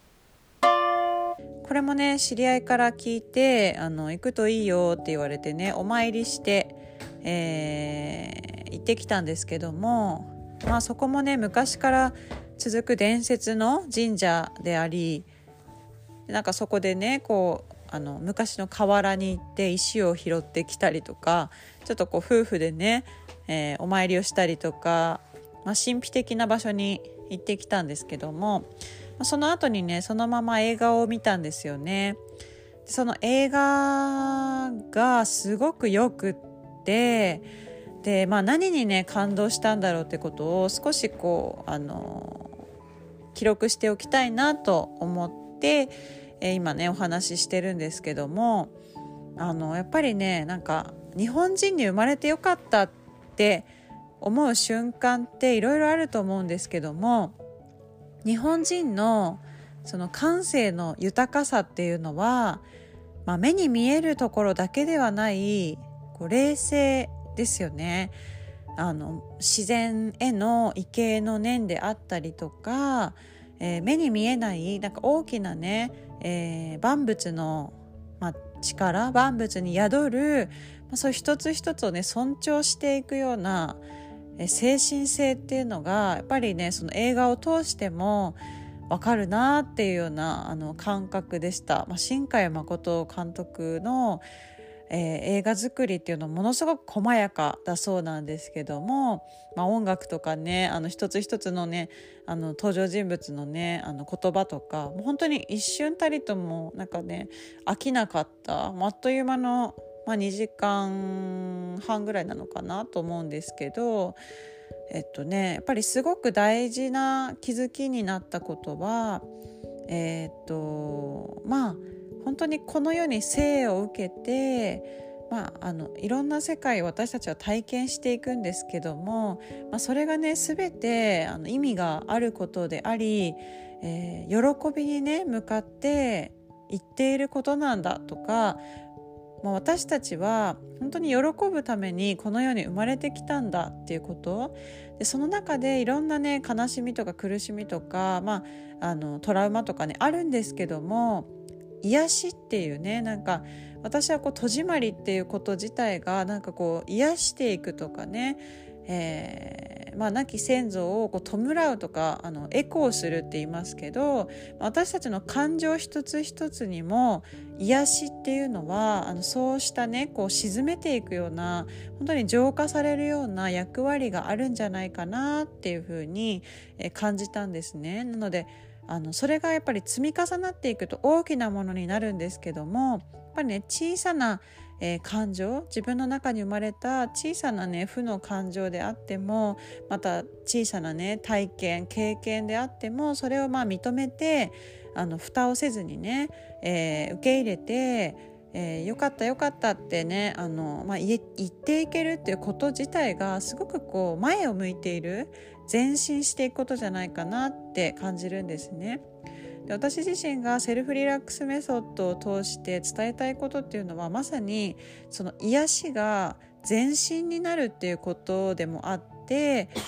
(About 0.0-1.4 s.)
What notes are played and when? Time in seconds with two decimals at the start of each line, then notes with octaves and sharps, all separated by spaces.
0.63 F4 D5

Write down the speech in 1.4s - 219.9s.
これもね知り合いから聞いてあの行くといいよって言われてねお参りして、えー、行ってきたんですけどもまあそこもね昔から続く伝説の神社でありなんかそこでねこうあの昔の河原に行って石を拾ってきたりとかちょっとこう夫婦でね、えー、お参りをしたりとかまあ、神秘的な場所に行ってきたんですけどもその後にねそのまま映画を見たんですよね。その映画がすごくよくってで、まあ、何にね感動したんだろうってことを少しこうあの記録しておきたいなと思って、え今ねお話ししてるんですけどもあのやっぱりねなんか日本人に生まれてよかったって思う瞬間っていろいろあると思うんですけども日本人のその感性の豊かさっていうのは、まあ、目に見えるところだけではないこう冷静ですよね。あの自然への畏敬の念であったりとか、えー、目に見えないなんか大きなね、えー、万物の、まあ、力万物に宿る、まあ、そういう一つ一つをね尊重していくような、精神性っていうのがやっぱりねその映画を通してもわかるなっていうようなあの感覚でした、まあ、新海誠監督の、えー、映画作りっていうのはものすごく細やかだそうなんですけども、まあ、音楽とかねあの一つ一つのねあの登場人物のねあの言葉とかもう本当に一瞬たりともなんかね飽きなかった、あっという間の まあ、2時間半ぐらいなのかなと思うんですけど えっとねやっぱりすごく大事な気づきになったことはえ、っとまあ本当にこの世に生を受けてまあ、あのいろんな世界を私たちは体験していくんですけども、まあ、それがね全てあの意味があることであり、えー、喜びにね向かって言っていることなんだとかまあ、私たちは本当に喜ぶためにこの世に生まれてきたんだっていうことでその中でいろんなね悲しみとか苦しみとか、まあ、あのトラウマとかねあるんですけども癒しっていうねなんか私はこう戸締まりっていうこと自体がなんかこう癒していくとかね、えー、まあ亡き先祖をこう弔うとかあのエコーするって言いますけど私たちの感情一つ一つにも癒しっていうのはあのそうしたねこう沈めていくような本当に浄化されるような役割があるんじゃないかなっていうふうに感じたんですね。なのであのそれがやっぱり積み重なっていくと大きなものになるんですけどもやっぱりね小さなえー、感情自分の中に生まれた小さなね負の感情であってもまた小さなね体験経験であってもそれをまあ認めてあの蓋をせずにね、えー、受け入れてえー、よかったよかったってねあの、まあ、言っていけるっていうこと自体がすごくこう前を向いている前進していくことじゃないかなって感じるんですね。で私自身がセルフリラックスメソッドを通して伝えたいことっていうのはまさにその癒しが全身になるっていうことでもあって